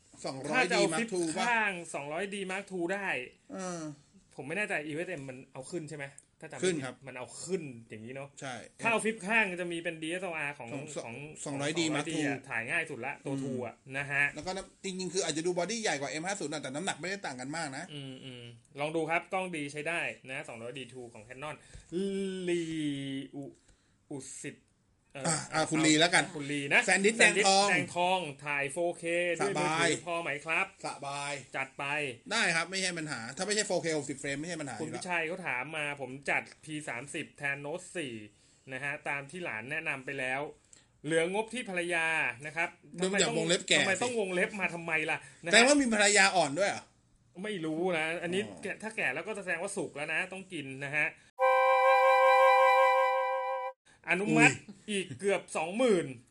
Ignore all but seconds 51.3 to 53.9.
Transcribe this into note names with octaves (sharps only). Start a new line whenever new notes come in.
C5 G5 B5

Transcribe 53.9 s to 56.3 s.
อนุมัติอีกเกือบสองหมื่น